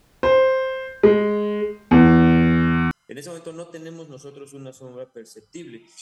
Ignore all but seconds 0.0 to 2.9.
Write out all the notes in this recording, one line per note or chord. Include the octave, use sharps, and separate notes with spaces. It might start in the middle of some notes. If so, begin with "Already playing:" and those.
C5
G#3
E2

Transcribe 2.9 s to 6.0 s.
En ese momento no tenemos nosotros una sombra perceptible.